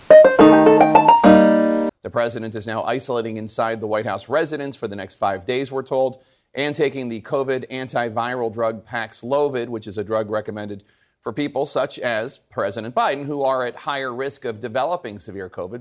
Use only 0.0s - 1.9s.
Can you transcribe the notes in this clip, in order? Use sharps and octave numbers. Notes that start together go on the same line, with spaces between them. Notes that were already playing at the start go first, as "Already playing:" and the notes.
D#5
C5
D#3 A3 D#4 A4
G4
A4
G5
A5
A#5
G3 A#3 D#4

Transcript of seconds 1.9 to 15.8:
The president is now isolating inside the White House residence for the next five days, we're told, and taking the COVID antiviral drug Paxlovid, which is a drug recommended for people such as President Biden, who are at higher risk of developing severe COVID